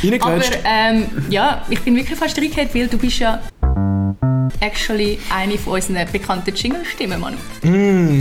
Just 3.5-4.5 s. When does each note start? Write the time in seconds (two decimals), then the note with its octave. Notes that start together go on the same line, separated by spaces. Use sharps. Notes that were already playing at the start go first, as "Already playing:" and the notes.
3.63 C2
3.76 G2
4.22 C3